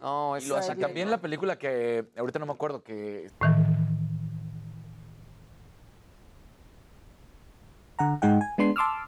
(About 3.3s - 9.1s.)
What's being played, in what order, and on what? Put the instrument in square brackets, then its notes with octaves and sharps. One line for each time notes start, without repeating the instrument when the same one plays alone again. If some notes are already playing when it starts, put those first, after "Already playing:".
[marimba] A2 D#3 E3
[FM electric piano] D3 F#5 A#5
G#2 G#3 D#4 F#5 G5
G#5
G#3 B3 D4 C6 C7
A5 C6 D6 E6 F6